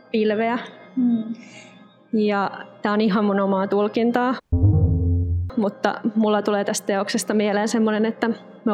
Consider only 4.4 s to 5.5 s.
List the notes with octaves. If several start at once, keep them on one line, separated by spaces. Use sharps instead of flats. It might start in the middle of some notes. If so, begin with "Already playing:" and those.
F2
G#2
D#3
F2